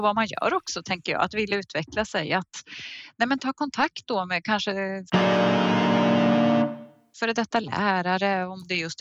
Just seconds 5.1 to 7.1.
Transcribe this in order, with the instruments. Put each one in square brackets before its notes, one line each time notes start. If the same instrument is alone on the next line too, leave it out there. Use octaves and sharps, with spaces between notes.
[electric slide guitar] D3 D#4 G#4 [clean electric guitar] F#3 [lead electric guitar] A#3 D5